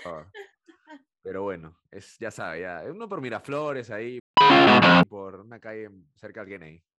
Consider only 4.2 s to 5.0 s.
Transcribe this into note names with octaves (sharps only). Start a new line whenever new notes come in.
G#4 B5
C#4 F4
G#2 B2
B1 F2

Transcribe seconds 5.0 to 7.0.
por una calle cerca del ahí.